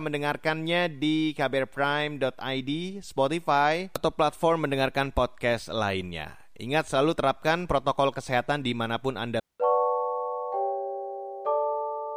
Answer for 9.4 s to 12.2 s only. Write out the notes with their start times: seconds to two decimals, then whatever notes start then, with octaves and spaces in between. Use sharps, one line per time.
9.60 B4 D5 F#5 A5 C#6
10.52 G4 C#5 E5 G5
11.45 A4 D5 A5 D6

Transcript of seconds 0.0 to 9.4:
mendengarkannya di kbrprime.id, Spotify atau platform mendengarkan podcast lainnya. Ingat selalu terapkan protokol kesehatan di mana pun Anda